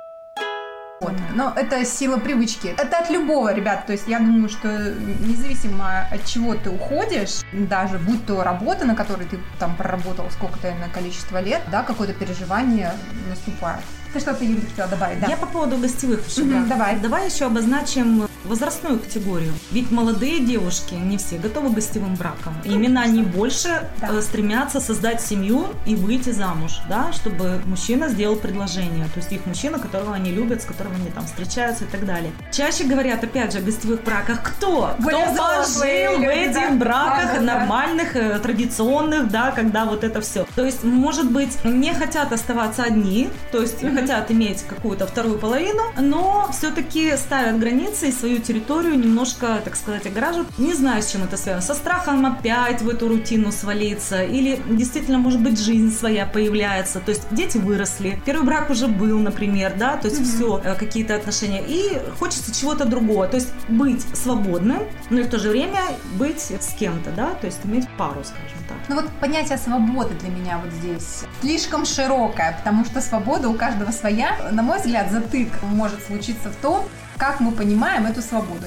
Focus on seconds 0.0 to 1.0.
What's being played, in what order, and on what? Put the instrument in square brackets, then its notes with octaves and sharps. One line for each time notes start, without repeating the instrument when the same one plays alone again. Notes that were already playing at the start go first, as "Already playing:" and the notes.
Already playing: [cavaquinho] E5
G#4 B4 E5 G#5